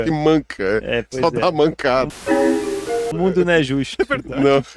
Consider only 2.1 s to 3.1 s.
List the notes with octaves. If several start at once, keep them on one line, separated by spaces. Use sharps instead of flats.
C4 D#4 E4 G#4 C#5
G4
A#4 F5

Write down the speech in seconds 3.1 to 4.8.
O mundo não é justo. Não,